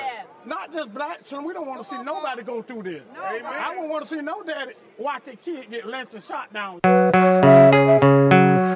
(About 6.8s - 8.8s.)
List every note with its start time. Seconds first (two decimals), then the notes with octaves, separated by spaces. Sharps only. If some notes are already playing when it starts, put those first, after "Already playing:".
6.84 F#3 B4
7.14 F#3 C#5
7.43 C#3 E5
7.72 G#4 C#5
7.87 E5
8.00 C#3 C#5
8.31 F#3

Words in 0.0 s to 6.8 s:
Yes. Not just black children. We don't want to see nobody go through this. Amen. I don't want to see no daddy watch their kid get lynched and shot down